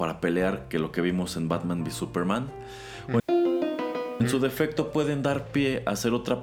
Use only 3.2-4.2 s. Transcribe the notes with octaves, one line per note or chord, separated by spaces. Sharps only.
F4
C4
D#4
B3
B3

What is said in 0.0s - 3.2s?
para pelear que lo que vimos en Batman v Superman. O